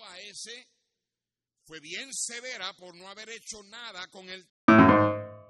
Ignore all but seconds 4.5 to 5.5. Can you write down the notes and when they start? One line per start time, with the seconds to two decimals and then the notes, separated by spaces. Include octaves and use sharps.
4.68 A2
4.78 F#2
4.89 G#2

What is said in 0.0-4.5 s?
a ese fue bien severa por no haber hecho nada con el